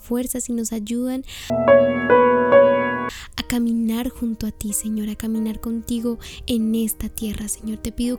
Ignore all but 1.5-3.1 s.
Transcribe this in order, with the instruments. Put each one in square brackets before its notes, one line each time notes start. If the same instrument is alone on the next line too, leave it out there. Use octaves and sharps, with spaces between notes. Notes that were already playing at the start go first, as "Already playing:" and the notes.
Already playing: [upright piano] E2 B2 A#3 E5
C#5
B4
C#5